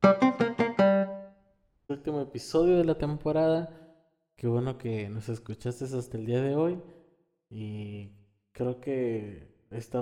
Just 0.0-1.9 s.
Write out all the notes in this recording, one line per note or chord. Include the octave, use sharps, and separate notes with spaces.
G3
C4
A#3
A#3
G3